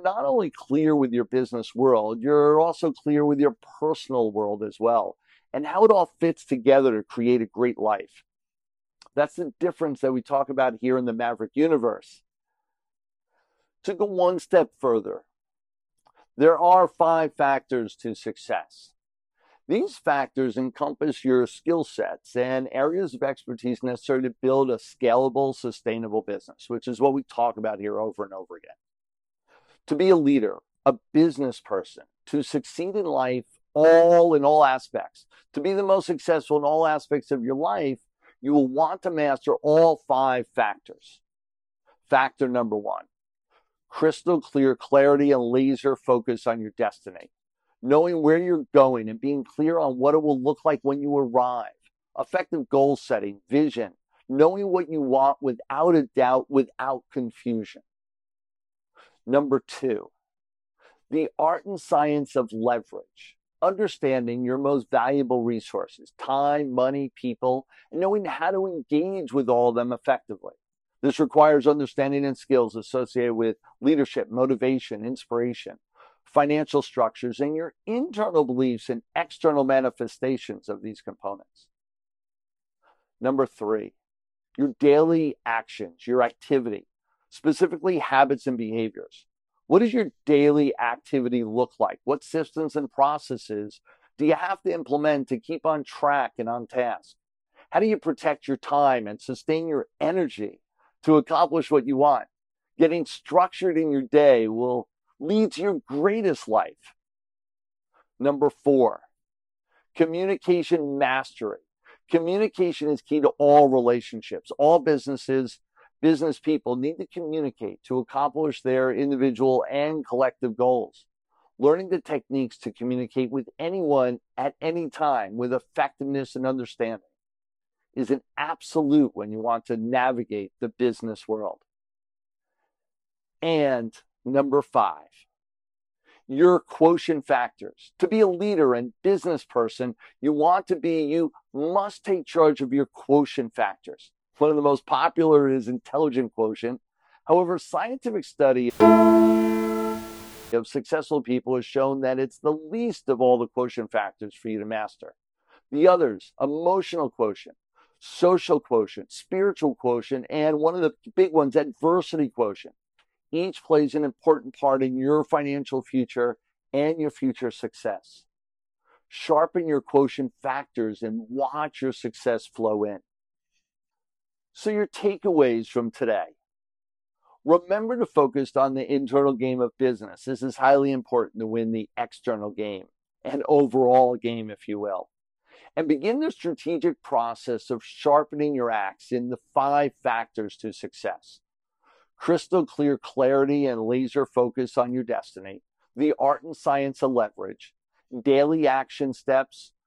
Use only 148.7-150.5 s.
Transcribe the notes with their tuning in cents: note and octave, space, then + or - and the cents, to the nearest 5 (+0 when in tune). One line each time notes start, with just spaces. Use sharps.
A3 +0 E4 +35